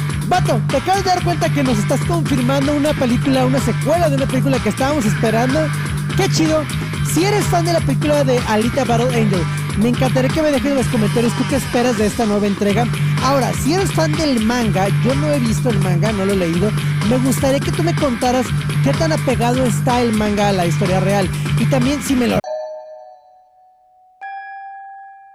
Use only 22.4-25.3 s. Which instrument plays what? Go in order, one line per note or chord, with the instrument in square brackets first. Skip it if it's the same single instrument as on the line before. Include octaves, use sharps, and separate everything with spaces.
[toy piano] D5 D#5 A5 [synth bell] F#5
[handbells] G5 G#6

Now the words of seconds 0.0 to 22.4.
Vato, te acabas de dar cuenta que nos estás confirmando una película, una secuela de una película que estábamos esperando. ¡Qué chido! Si eres fan de la película de Alita Battle Angel, me encantaría que me dejes en los comentarios tú qué esperas de esta nueva entrega. Ahora, si eres fan del manga, yo no he visto el manga, no lo he leído. Me gustaría que tú me contaras qué tan apegado está el manga a la historia real y también si me lo